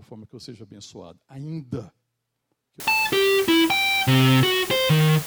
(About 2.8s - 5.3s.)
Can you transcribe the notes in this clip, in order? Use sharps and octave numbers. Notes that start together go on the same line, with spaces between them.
A5
G4
E4
G5
C3
F#4
C5
D#3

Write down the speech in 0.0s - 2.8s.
forma que eu seja abençoado, ainda que